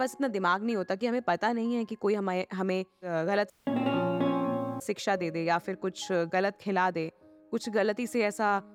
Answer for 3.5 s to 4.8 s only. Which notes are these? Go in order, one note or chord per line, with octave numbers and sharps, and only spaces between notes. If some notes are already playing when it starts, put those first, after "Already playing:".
A#2 C#4
C4
C#4
F3
C4 C#4
A#2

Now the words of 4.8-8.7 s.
शिक्षा दे दे या फिर कुछ गलत खिला दे कुछ गलती से ऐसा